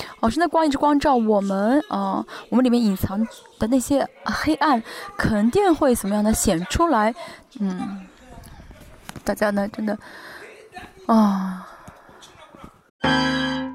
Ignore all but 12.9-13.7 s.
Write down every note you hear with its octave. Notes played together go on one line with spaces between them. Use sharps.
D#2 C4 B5 G6 G#6